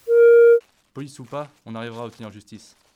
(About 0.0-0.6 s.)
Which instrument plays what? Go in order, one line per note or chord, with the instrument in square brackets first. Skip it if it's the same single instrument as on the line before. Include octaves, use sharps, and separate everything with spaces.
[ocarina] A#4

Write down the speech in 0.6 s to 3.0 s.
Police ou pas, on arrivera à obtenir justice.